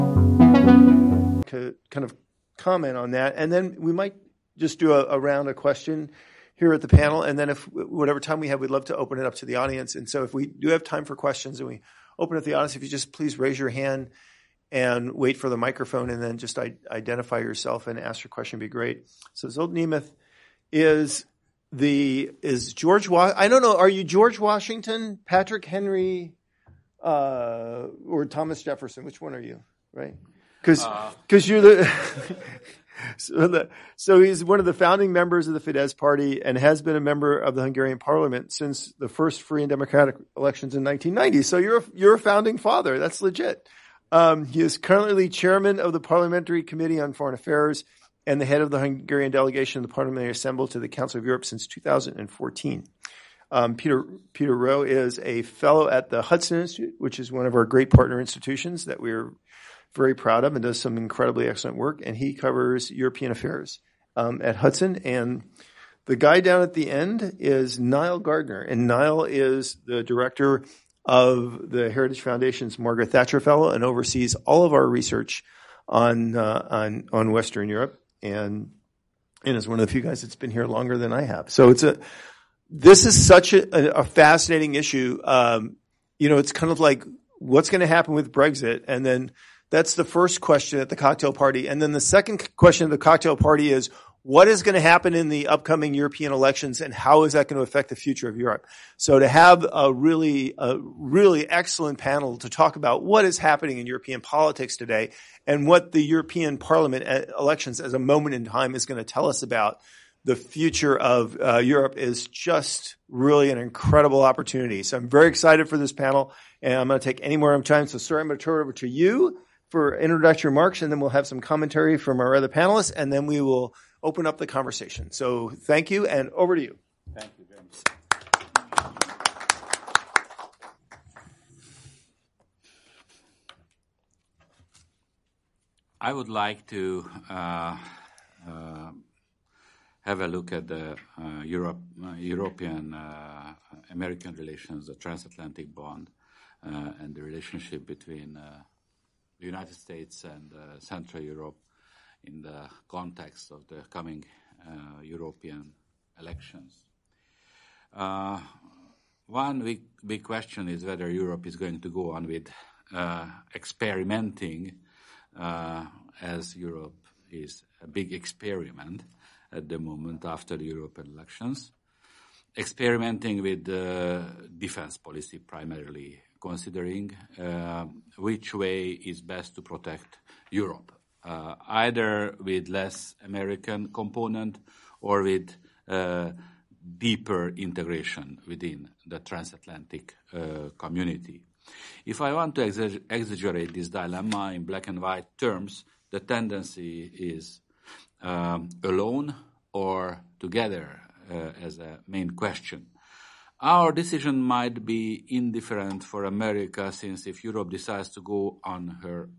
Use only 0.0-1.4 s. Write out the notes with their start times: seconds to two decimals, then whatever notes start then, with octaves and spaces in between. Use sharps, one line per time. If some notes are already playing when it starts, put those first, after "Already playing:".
Already playing: C#3 F#3 B3
0.16 F#2
0.40 E3 B3
0.54 C#4
0.63 F#2 B3
0.87 E3
1.11 F#2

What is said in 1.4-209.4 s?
could kind of comment on that, and then we might just do a, a round of question here at the panel, and then if whatever time we have, we'd love to open it up to the audience. And so if we do have time for questions, and we open up the audience, if you just please raise your hand and wait for the microphone, and then just identify yourself and ask your question, be great. So Zsolt Nemeth is the is George Wa- I don't know. Are you George Washington, Patrick Henry, uh, or Thomas Jefferson? Which one are you? Right? Because because uh. you're the. so, the, so he's one of the founding members of the Fidesz party and has been a member of the Hungarian parliament since the first free and democratic elections in 1990. So you're a, you're a founding father. That's legit. Um, he is currently chairman of the Parliamentary Committee on Foreign Affairs and the head of the Hungarian delegation of the Parliamentary Assembly to the Council of Europe since 2014. Um, Peter Peter Rough is a fellow at the Hudson Institute, which is one of our great partner institutions that we're very proud of and does some incredibly excellent work. And he covers European affairs um, at Hudson. And the guy down at the end is Nile Gardiner, and Nile is the director of the Heritage Foundation's Margaret Thatcher Fellow and oversees all of our research on uh, on on Western Europe and and is one of the few guys that's been here longer than I have. So it's a this is such a, a fascinating issue. Um, you know, it's kind of like what's going to happen with Brexit, and then that's the first question at the cocktail party, and then the second question at the cocktail party is what is going to happen in the upcoming European elections and how is that going to affect the future of Europe? So to have a really, a really excellent panel to talk about what is happening in European politics today and what the European Parliament uh, elections as a moment in time is going to tell us about the future of uh, Europe is just really an incredible opportunity. So I'm very excited for this panel and I'm going to take any more time. So sir, I'm going to turn it over to you for introductory remarks and then we'll have some commentary from our other panelists and then we will open up the conversation. So thank you, and over to you. Thank you, James. I would like to uh, uh, have a look at the uh, Europe, uh, European uh, American relations, the transatlantic bond, uh, and the relationship between the United States and Central Europe in the context of the coming uh, European elections. Uh, one big, big question is whether Europe is going to go on with uh, experimenting, uh, as Europe is a big experiment at the moment after the European elections. Experimenting with defense policy primarily, considering uh, which way is best to protect Europe uh, either with less American component or with uh, deeper integration within the transatlantic uh, community. If I want to exaggerate this dilemma in black and white terms, the tendency is um, alone or together uh, as a main question. Our decision might be indifferent for America since if Europe decides to go on her